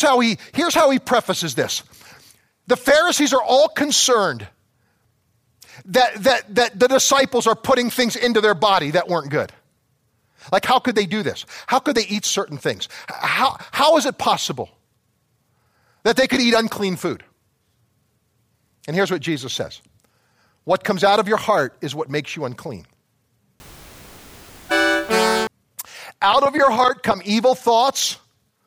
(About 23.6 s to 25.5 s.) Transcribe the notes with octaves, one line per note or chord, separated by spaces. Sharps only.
E4 G4 D5 F#5
F#3 A3